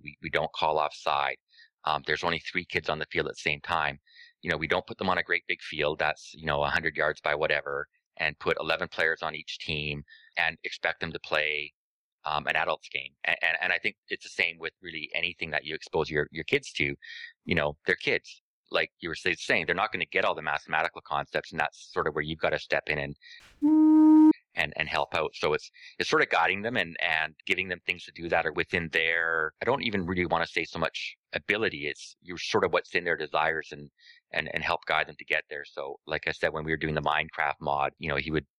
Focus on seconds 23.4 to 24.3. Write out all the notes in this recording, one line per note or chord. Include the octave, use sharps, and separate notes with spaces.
D4
D#4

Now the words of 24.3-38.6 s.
and and help out. So it's it's sort of guiding them and and giving them things to do that are within their. I don't even really want to say so much ability. It's you're sort of what's in their desires and and and help guide them to get there. So like I said, when we were doing the Minecraft mod, you know, he would